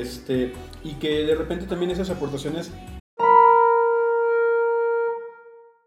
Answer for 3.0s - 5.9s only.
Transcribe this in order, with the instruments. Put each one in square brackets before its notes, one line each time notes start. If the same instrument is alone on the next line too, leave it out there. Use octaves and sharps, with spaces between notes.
[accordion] A#4 [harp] A#5 B5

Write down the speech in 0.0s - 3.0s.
Este, y que de repente también esas aportaciones